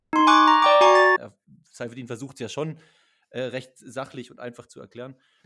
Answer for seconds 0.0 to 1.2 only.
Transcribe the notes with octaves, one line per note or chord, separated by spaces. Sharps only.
D#4 C6
G#5 C#6 D6 F#6
A#5
D5 G5 D6
F#4 G#5 A#5 C#6
A6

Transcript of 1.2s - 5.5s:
Er, Seifedin versucht es ja schon äh, recht sachlich und einfach zu erklären.